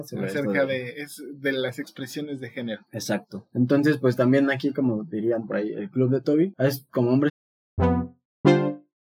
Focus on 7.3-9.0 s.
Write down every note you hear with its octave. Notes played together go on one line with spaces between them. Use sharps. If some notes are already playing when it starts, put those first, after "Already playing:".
F2 C3 F3 B3
D3 G3 D4 F4 C5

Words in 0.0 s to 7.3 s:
Acerca de, es, de las expresiones de género. Exacto. Entonces, pues también aquí, como dirían por ahí, el club de Toby, es como hombre